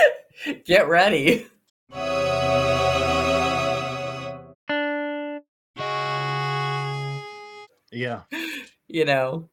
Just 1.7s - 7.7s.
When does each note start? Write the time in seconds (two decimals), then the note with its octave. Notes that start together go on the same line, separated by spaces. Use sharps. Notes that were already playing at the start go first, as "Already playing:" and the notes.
1.94 E2 C3 C#5 E5 F#5 D#6
4.69 D4
5.79 C#3 F#4 G#4 D#5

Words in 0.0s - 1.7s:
Get ready,